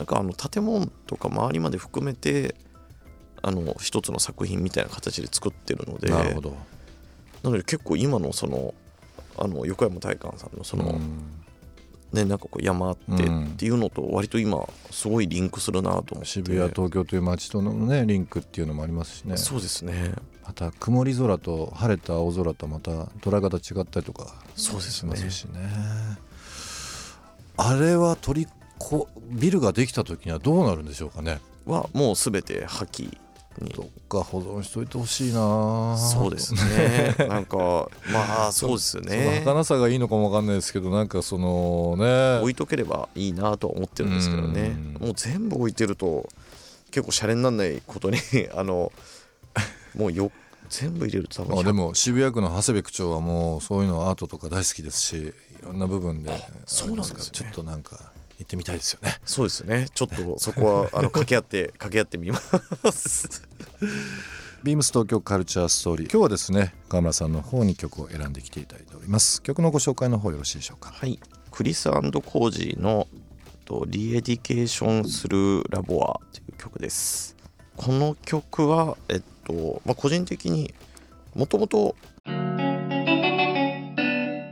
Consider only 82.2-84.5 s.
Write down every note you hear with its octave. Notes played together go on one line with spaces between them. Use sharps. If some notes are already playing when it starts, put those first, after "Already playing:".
D2 D3 F#3 A#3
C#4
C#4
C#4 E4
D4 F#4
D4 F#4
C#4
B3 D4